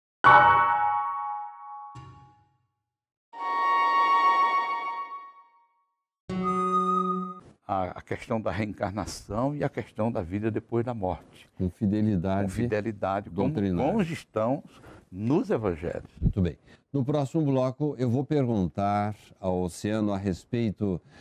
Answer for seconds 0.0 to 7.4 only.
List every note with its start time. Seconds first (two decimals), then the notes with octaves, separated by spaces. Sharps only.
0.24 G#5 A#5 C#6 E6 F#6
3.38 A#5 C#6
6.30 F#3
6.44 D#6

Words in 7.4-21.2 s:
a, a, questão da reencarnação e a questão da vida depois da morte. Com fidelidade. Com fidelidade, como, como estão nos evangelhos. Muito bem. No próximo bloco, eu vou perguntar ao Oceano a respeito